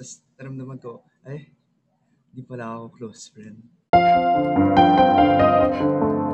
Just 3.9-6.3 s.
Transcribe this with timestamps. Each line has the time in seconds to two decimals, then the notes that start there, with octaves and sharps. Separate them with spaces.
3.93 F3 F5
4.14 C4
4.35 D3
4.56 G2
4.77 F3 G5
4.97 C4 G5
5.18 D3 F5
5.39 G2 D#5
5.60 C4
5.80 D3
6.01 A3